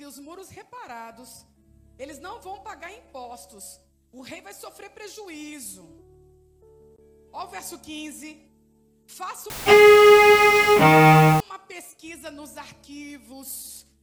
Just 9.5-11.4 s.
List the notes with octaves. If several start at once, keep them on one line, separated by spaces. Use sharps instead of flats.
G#4
D#3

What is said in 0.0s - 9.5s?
e os muros reparados, eles não vão pagar impostos. O rei vai sofrer prejuízo. Olha o verso 15. Faça